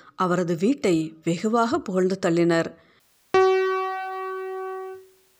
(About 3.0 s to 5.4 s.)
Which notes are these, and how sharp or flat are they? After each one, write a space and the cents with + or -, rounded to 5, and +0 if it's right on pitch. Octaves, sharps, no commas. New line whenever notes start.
F#4 +35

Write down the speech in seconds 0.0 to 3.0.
அவரது வீட்டை வெகுவாக புகழ்ந்து தள்ளினர்.